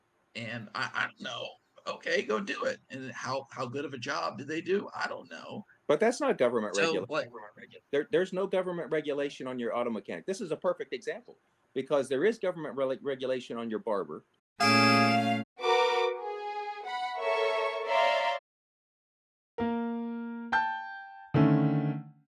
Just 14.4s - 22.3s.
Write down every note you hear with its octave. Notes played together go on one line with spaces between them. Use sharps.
A#2 A3 C#4 G#4 F5 D7 E7
F#4 A#4 B4 D6
G#4
F#5 B5
A4 A#4 C#5 E5 C#6
C#5 D5 E5 F5 A#5 C6
A#3 A#4
G5 A5 G6
D3 D#3 A3 C#4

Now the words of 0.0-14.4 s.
and I, I don't know. Okay, go do it. And how how good of a job did they do? I don't know. But that's not government So regulation. like, There, there's no government regulation on your auto mechanic. This is a perfect example because there is government rel- regulation on your barber,